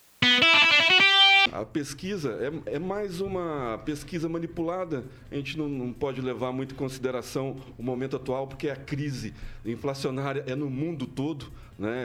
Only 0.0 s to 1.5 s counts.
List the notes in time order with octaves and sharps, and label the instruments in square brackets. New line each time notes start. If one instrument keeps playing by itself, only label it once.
[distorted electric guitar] B3
E4
D4
E4
D4
E4
F#4
G4